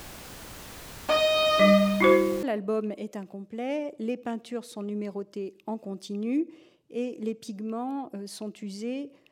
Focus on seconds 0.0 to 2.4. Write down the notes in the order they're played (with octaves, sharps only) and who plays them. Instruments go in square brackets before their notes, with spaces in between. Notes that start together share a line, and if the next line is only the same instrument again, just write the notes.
[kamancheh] D#5
[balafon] G3
E4 F#4 C5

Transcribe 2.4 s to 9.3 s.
L'album est incomplet, les peintures sont numérotées en continu et les pigments euh, sont usés